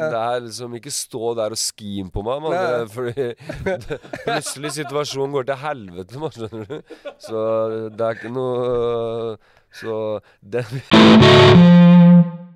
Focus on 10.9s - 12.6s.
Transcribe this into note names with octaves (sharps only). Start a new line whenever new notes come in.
A3 E4 F4 G4 A4 B4
G#2 C#3 F#4 A4 D#5 E5
F3